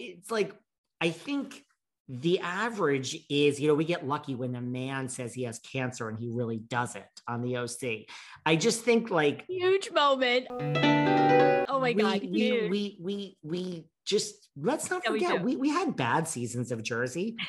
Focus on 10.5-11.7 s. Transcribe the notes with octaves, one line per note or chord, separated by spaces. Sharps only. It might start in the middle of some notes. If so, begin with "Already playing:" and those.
Already playing: B3
D3
E5
A#3 D4 D5
B2 G4
A#4
B2 B4
C#5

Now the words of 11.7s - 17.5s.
Oh my we, god, we, we we we just let's not Yeah, forget do. we, we had bad seasons of Jersey.